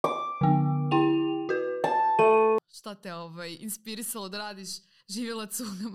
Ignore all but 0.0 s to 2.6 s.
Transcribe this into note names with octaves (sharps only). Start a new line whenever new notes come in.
D6
D3 B3
E4 G5 F7
F#4 B4
A5
A3 D#7